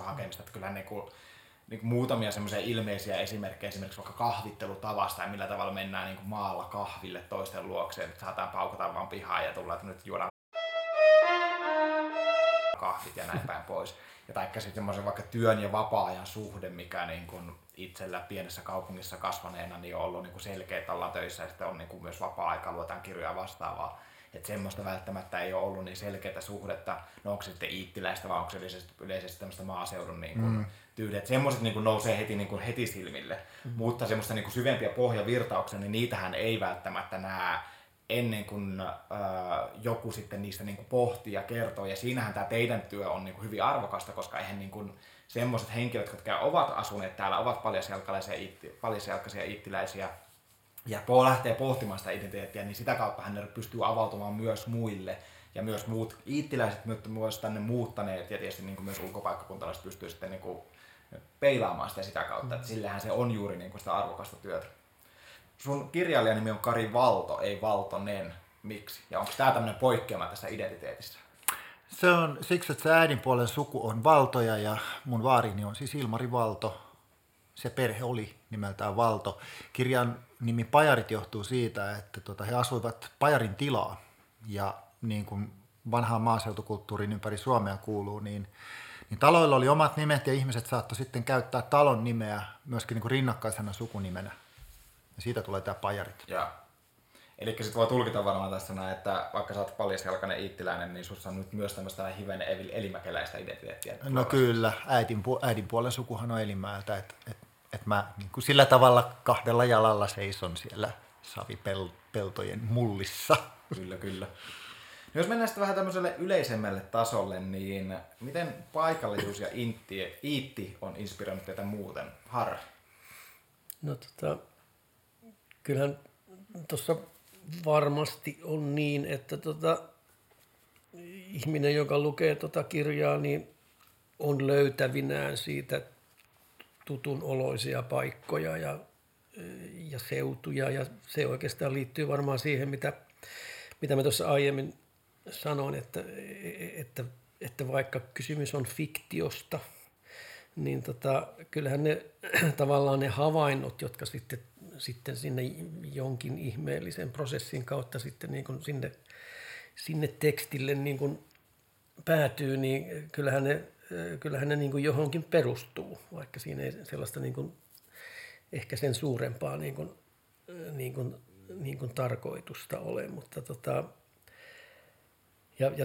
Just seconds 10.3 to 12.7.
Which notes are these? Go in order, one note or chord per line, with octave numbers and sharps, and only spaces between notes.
E5
D#5
F4
D#4
E5